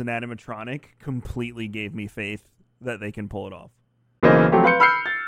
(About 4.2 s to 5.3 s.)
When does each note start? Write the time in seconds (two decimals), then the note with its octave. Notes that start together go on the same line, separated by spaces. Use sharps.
4.23 B1 C#3 E3 A#3 C5 D#5
4.52 F3 F#3 A3 C4 G4
4.64 B4 F5 C6 G6 C#7
4.80 B5 E6 F6 G6 C7 C#7
5.06 A6